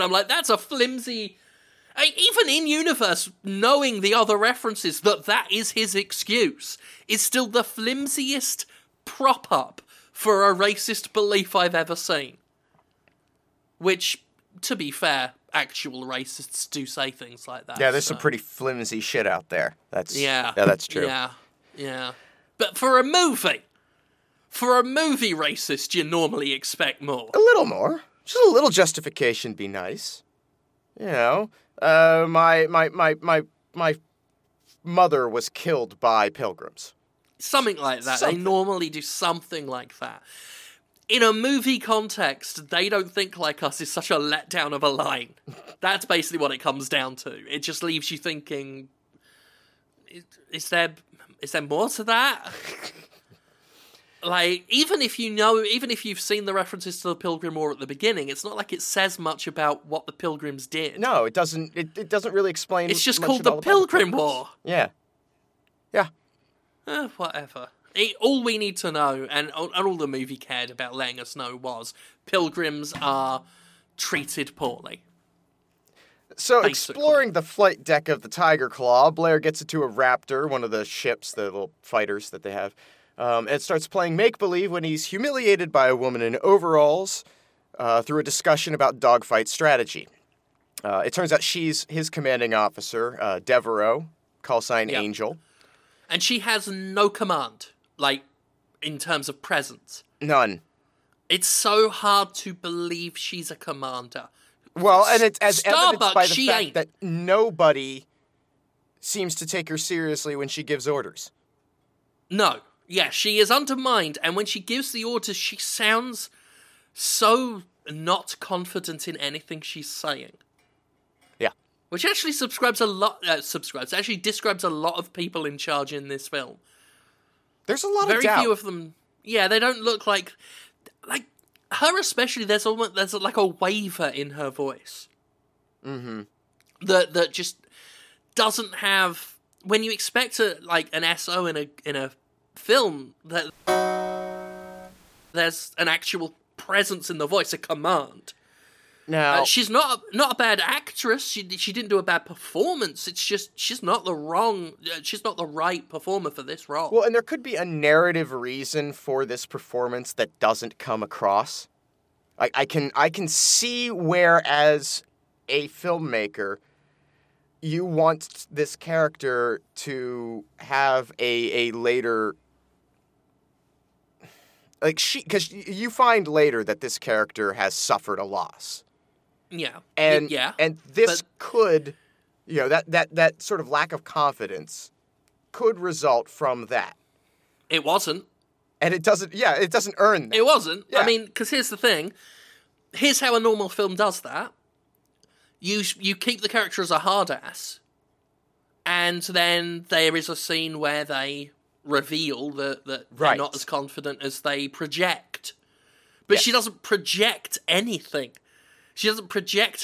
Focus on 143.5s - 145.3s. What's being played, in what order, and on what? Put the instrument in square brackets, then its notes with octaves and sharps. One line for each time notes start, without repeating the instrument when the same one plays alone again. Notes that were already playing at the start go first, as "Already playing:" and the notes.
[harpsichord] F#3 D#4 F#4 B5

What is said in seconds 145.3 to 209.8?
there's an actual presence in the voice, a command. Now, Uh, she's not a, not a bad actress. She she didn't do a bad performance. It's just she's not the wrong. Uh, she's not the right performer for this role. Well, and there could be a narrative reason for this performance that doesn't come across. I, I can I can see where, as a filmmaker, you want this character to have a a later like she because you find later that this character has suffered a loss yeah, and yeah, and this but- could you know that that that sort of lack of confidence could result from that it wasn't. and it doesn't yeah it doesn't earn that It wasn't. Yeah. I mean, because here's the thing. Here's how a normal film does that. You you keep the character as a hard ass, and then there is a scene where they reveal that that they're not as confident as they project. But she doesn't project anything. She doesn't project